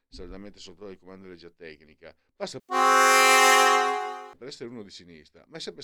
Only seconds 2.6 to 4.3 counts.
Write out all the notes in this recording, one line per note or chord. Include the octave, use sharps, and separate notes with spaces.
C4 F#4 G#4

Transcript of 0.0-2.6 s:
saldamente sotto il comando di legge tecnica, passa